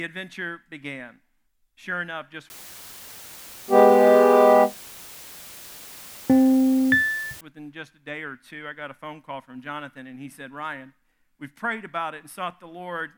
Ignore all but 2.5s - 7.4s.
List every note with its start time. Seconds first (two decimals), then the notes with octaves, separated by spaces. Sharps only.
3.70 G#3 B3 G4
6.30 C4
6.92 A6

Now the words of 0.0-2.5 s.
adventure began. Sure enough, just